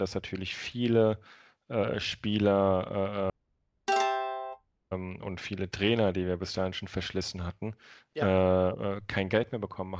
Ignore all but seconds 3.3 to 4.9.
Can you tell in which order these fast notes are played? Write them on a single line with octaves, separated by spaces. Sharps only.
G4 E5 C5 A5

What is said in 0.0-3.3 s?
dass natürlich viele äh, Spieler